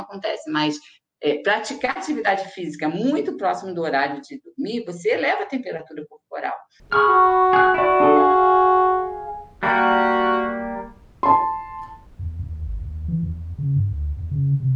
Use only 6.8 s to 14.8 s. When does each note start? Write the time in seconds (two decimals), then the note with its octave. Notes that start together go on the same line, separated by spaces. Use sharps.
6.92 G#4 B5 C#6 F6
7.08 F#4
7.53 G#4 F#6
7.74 E4 F#4 D5
8.00 D4 G#4 A4
8.16 G#4 F5
9.63 G3 A#3 F#4
11.23 A5 C6
12.19 E2
12.39 D#2
12.66 G#1
12.81 D#2
13.08 E3
13.23 E2
13.58 C#3
13.76 G2
13.91 D2
14.17 E2
14.31 C#3
14.60 C3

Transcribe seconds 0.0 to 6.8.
acontece, mas é, praticar atividade física muito próximo do horário de dormir, você eleva a temperatura corporal.